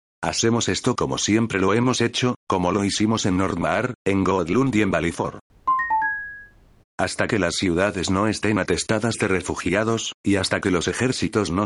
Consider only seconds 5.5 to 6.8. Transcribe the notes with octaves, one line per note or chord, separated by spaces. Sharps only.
C6
A#6
A5
G#6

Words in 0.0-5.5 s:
Hacemos esto como siempre lo hemos hecho, como lo hicimos en Nordmar, en Godlund y en Valifor.